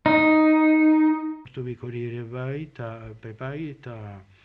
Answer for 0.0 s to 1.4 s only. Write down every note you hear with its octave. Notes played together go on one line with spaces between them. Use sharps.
D#4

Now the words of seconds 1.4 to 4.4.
urtubik hori ere bai, eta be bai, eta